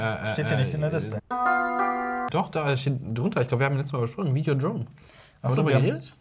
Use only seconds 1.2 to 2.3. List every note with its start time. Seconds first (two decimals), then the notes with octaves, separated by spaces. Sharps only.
1.31 B3
1.45 F4
1.79 G4